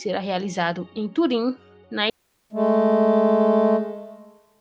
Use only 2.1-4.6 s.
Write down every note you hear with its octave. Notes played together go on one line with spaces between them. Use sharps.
G#3 A3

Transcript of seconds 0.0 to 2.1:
será realizado em Turim, na